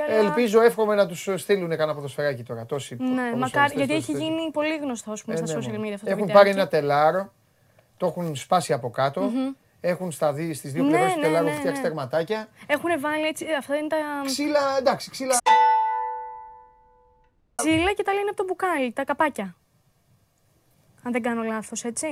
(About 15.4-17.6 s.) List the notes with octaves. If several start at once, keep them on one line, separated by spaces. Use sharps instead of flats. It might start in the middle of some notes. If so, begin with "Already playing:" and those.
B4 A5 B5